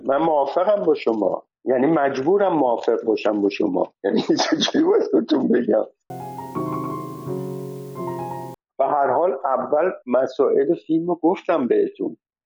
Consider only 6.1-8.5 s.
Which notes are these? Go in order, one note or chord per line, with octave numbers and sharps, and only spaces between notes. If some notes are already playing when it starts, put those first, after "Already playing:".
Already playing: C3 F3 F5 F#5
G#5
A#5
C3 D#3 F#3 C#6
C6
C#6
C#6
C6
C#3 F#3
C3 F3 C6
A#5
G#5
A#5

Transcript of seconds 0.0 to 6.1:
من موافقم با شما. یعنی مجبورم موافق باشم با شما. یعنی چجوری بایدتون بگم؟